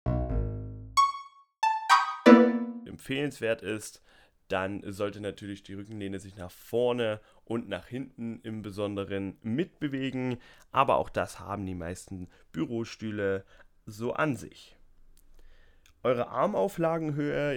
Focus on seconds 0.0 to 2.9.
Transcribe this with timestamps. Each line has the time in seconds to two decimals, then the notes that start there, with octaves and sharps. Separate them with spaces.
0.06 B1
0.30 G#1
0.97 C#6
1.63 A5
1.89 G5 A#5 B5 C#6 D#6 G6
2.26 A#3 B3 E4 B4 D5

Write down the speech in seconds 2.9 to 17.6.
empfehlenswert ist, dann sollte natürlich die Rückenlehne sich nach vorne und nach hinten im Besonderen mitbewegen. Aber auch das haben die meisten Bürostühle so an sich eure Armauflagenhöhe.